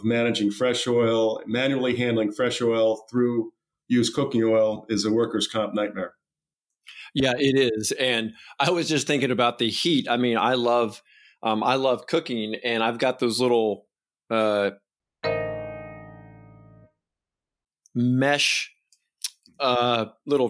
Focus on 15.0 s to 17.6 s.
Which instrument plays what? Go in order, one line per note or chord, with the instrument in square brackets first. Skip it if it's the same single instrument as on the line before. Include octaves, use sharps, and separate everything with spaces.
[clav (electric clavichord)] A1 D3 D#5 [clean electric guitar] D#4 [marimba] A#4 C5 E5